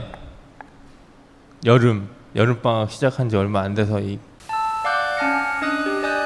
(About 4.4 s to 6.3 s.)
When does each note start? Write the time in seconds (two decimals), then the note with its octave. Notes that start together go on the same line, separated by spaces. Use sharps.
4.49 A5 E6
4.84 D5 F5 F#5 D6 F#6 G6
5.17 C#4 G#5 A5 F6 A#6 C#7
5.62 D4 D#5 D#6 F#6
5.86 G4
6.03 D5 D#5 G#5 D#6 F#6 G6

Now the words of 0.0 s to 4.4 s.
여름 여름 방학 시작한 지 얼마 안 돼서 이